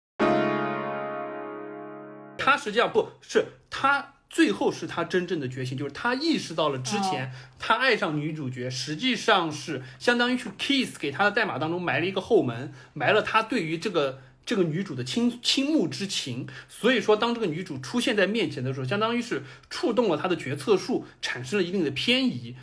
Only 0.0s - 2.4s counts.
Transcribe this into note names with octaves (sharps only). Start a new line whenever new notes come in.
C#3 G#3 A3 D#4 F4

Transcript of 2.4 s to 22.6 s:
他实际上不是他。最后是他真正的觉醒，就是他意识到了之前哦他爱上女主角，实际上是相当于去 Kiss 给他的代码当中埋了一个后门，埋了他对于这个这个女主的倾倾慕之情。所以说，当这个女主出现在面前的时候，相当于是触动了他的决策树，产生了一定的偏移。